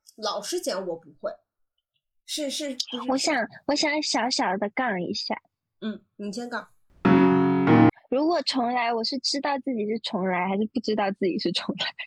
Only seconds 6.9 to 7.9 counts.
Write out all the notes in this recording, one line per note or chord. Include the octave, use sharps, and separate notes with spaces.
C#3 F#3
A#2 D#3